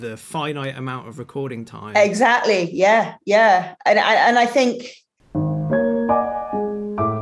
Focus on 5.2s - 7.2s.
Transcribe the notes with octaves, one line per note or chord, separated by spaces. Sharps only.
G#1
A#3 C#5 G#6
D5 D#5 F#5 G#5 D6
G#3
A2 E5 D6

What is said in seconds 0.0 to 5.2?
a finite amount of recording time. Exactly. Yeah, yeah, and I, and I think